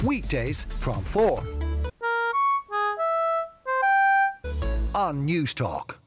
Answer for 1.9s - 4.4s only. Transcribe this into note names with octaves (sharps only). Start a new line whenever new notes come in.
A#4
C#6
G#4
E5
C5
G5